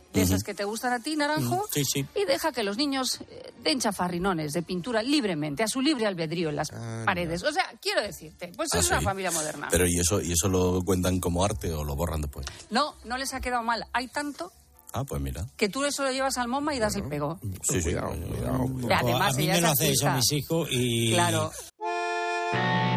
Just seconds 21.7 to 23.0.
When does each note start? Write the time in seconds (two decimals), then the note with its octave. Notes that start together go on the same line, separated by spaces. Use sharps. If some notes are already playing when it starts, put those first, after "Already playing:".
21.82 F4 A4
22.53 B1 F3 D4 F#4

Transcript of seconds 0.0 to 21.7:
De esas que te gustan a ti, naranjo. Sí, sí. Y deja que los niños eh, den chafarrinones de pintura libremente, a su libre albedrío en las paredes. O sea, quiero decirte, pues Ah, es una sí. familia moderna. Pero ¿y eso, ¿y eso lo cuentan como arte o lo borran después? No, no les ha quedado mal. Hay tanto Ah, pues mira. que tú eso lo llevas al MoMA y das el pego. Sí, sí. Cuidado, Y además a mí ella me lo hace eso a mis hijos y, Claro.